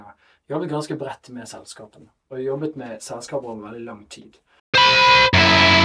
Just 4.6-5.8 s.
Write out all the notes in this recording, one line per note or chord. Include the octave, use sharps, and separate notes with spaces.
C5 B5
F#2 E4